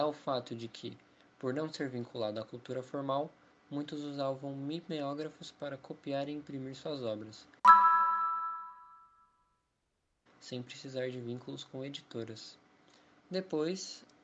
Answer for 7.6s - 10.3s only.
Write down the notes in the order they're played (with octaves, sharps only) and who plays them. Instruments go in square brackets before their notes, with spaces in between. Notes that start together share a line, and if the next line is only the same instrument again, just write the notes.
[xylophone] B5 D6 E6 G#6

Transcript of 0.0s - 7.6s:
ao fato de que, por não ser vinculado à cultura formal, muitos usavam mimeógrafos para copiar e imprimir suas obras,